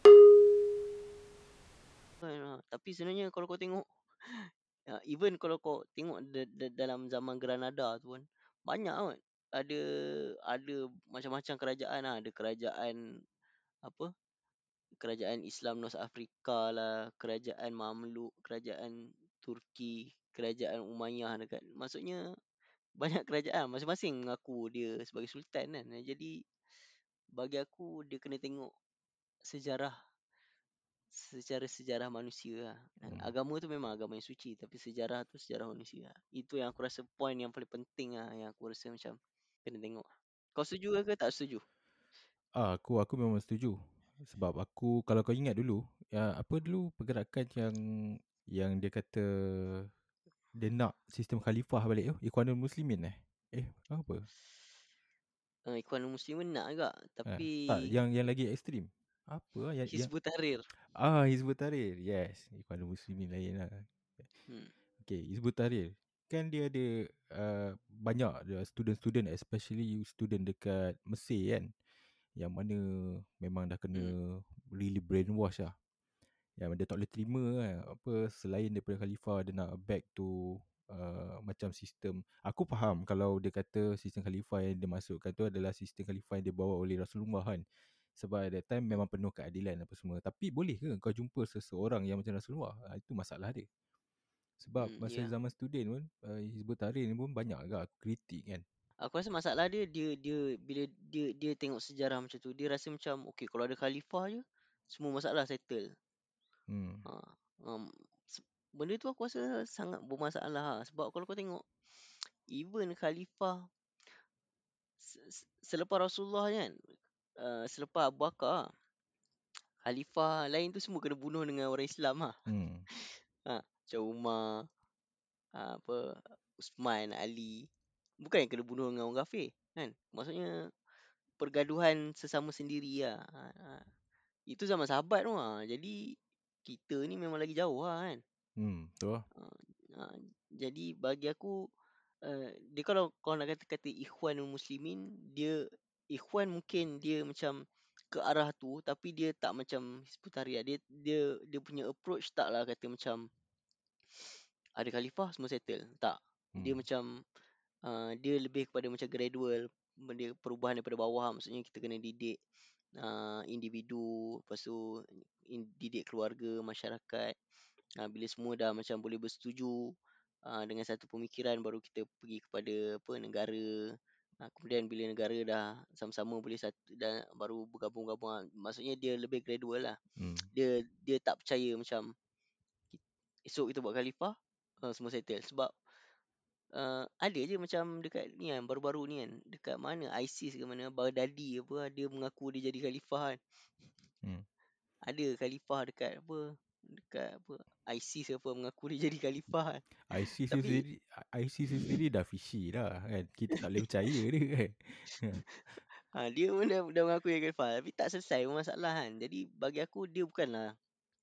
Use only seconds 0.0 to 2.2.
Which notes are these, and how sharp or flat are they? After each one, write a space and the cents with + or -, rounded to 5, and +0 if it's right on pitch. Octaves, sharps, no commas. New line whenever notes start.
G#4 -15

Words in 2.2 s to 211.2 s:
kan. Ha, Tapi sebenarnya kalau kau tengok, ya, even kalau kau tengok da- da- dalam zaman Granada tu kan, banyak kot. Ada ada macam-macam kerajaan lah. Ada kerajaan apa kerajaan Islam North Africa lah, kerajaan Mamluk, kerajaan Turki, kerajaan Umayyah dekat. Maksudnya banyak kerajaan masing-masing mengaku dia sebagai sultan kan. Jadi bagi aku dia kena tengok sejarah secara sejarah manusia lah. Hmm. agama tu memang agama yang suci tapi sejarah tu sejarah manusia. lah. Itu yang aku rasa point yang paling penting lah yang aku rasa macam kena tengok. Kau setuju ke tak setuju? Ah, aku aku memang setuju. Sebab aku kalau kau ingat dulu, ya apa dulu pergerakan yang yang dia kata dia nak sistem khalifah balik tu, Ikhwanul Muslimin eh. Eh, apa? Uh, Ikhwanul Muslimin nak juga Eh, tapi tak, yang yang lagi ekstrim. Apa yang, Hizbut Tahrir. ah Hizbut Tahrir. Yes, Ikhwanul Muslimin lain lah. Hmm. Okay, Hizbut Tahrir. Kan dia ada uh, banyak dia student-student especially student dekat Mesir kan. Yang mana memang dah kena Hmm. really brainwash lah. Yang dia tak boleh terima kan. Apa selain daripada khalifah dia nak back to uh, macam sistem. Aku faham kalau dia kata sistem khalifah yang dia masukkan tu adalah sistem khalifah yang dibawa oleh Rasulullah kan. Sebab at that time memang penuh keadilan apa semua. Tapi boleh ke kau jumpa seseorang yang macam Rasulullah? Ha, itu masalah dia. Sebab Hmm, masa ya. zaman student pun uh, Hizbut Tahrir ni pun banyak agak aku kritik kan. Aku rasa masalah dia dia dia bila dia dia tengok sejarah macam tu dia rasa macam okey kalau ada khalifah je semua masalah settle. Hmm. Ha, um, benda tu aku rasa sangat bermasalah lah. sebab kalau kau tengok even khalifah se- se- selepas Rasulullah kan uh, selepas Abu Bakar khalifah lain tu semua kena bunuh dengan orang Islam lah. Hmm. Ha, macam Umar, ha, apa Usman, Ali. Bukan yang kena bunuh dengan orang kafir, kan? Maksudnya pergaduhan sesama sendiri lah. Ha, ha. Itu zaman sahabat tu lah. Jadi kita ni memang lagi jauh lah kan. Hmm, betul lah. Ha, jadi bagi aku uh, dia kalau kau nak kata kata ikhwanul muslimin, dia ikhwan mungkin dia macam ke arah tu tapi dia tak macam Hizbut Tahrir. Dia dia dia punya approach taklah kata macam ada khalifah semua settle. Tak. Dia Hmm. macam uh, dia lebih kepada macam gradual dia perubahan daripada bawah maksudnya kita kena didik uh, individu lepas tu in, didik keluarga masyarakat uh, bila semua dah macam boleh bersetuju uh, dengan satu pemikiran baru kita pergi kepada apa negara uh, kemudian bila negara dah sama-sama boleh satu dan baru bergabung-gabung lah. maksudnya dia lebih gradual lah Hmm. dia dia tak percaya macam esok kita buat khalifah uh, semua settle sebab uh, ada je macam dekat ni kan baru-baru ni kan dekat mana ISIS ke mana Baghdadi apa dia mengaku dia jadi khalifah kan Hmm. ada khalifah dekat apa dekat apa ISIS apa mengaku dia jadi khalifah kan ISIS Tapi- sendiri ISIS sendiri dah fishy dah kan. Kita tak boleh percaya dia kan. ha, dia pun dah, dah mengaku dia khalifah tapi tak selesai pun masalah kan jadi bagi aku dia bukanlah